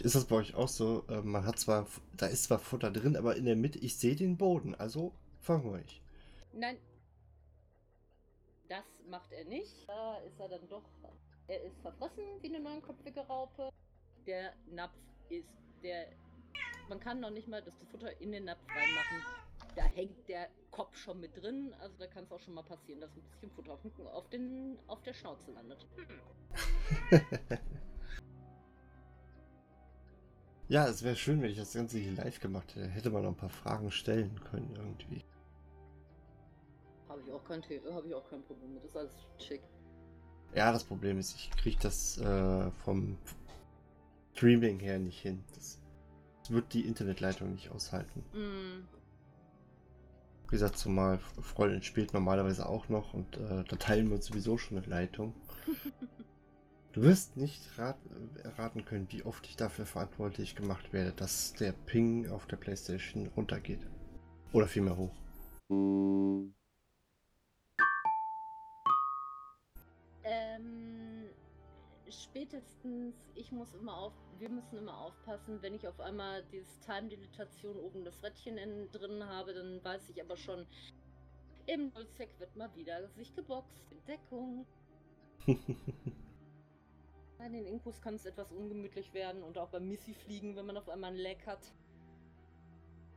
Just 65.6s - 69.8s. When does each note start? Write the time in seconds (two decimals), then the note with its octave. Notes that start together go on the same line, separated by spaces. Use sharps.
65.70 G2
67.79 C#6 D6 G6 A6
68.05 A5
68.86 C#6 D#6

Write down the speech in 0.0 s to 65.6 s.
Ist das bei euch auch so? Äh, man hat zwar, da ist zwar Futter drin, aber in der Mitte, ich sehe den Boden, also verhungere ich. Nein. Das macht er nicht. Da ist er dann doch, er ist verfressen wie eine neunköpfige Raupe. Der Napf ist, der, man kann noch nicht mal das Futter in den Napf reinmachen da hängt der Kopf schon mit drin. Also da kann es auch schon mal passieren, dass ein bisschen Futter auf, den, auf der Schnauze landet. ja, es wäre schön, wenn ich das Ganze hier live gemacht hätte. Hätte man noch ein paar Fragen stellen können irgendwie. Habe ich auch kein habe ich auch kein Problem mit. Das ist alles schick. Ja, das Problem ist, ich kriege das äh, vom Streaming her nicht hin. Das wird die Internetleitung nicht aushalten. Mm. Wie gesagt, zumal Freundin spielt normalerweise auch noch und äh, da teilen wir uns sowieso schon eine Leitung. du wirst nicht rat, erraten können, wie oft ich dafür verantwortlich gemacht werde, dass der Ping auf der Playstation runtergeht. Oder vielmehr hoch.